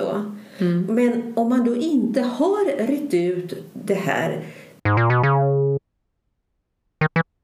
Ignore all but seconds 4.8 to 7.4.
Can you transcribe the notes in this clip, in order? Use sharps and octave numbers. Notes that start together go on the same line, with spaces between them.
G#2
A#2
B2
C#3
D#3
E3